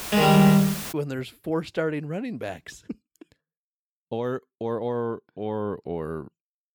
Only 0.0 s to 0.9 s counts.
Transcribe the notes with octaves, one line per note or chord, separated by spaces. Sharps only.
D#3 G3 G#3